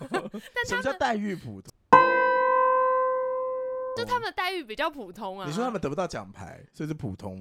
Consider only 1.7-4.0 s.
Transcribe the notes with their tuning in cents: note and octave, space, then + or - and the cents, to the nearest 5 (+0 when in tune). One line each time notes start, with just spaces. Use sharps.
C5 -25 B5 +0